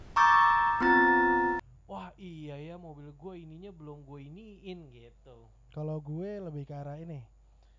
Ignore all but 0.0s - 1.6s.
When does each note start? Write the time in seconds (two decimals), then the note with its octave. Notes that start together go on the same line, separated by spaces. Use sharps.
0.16 A#5 C#6 D6 E6 G6 A6
0.80 B3 C4 F4 A#5 A6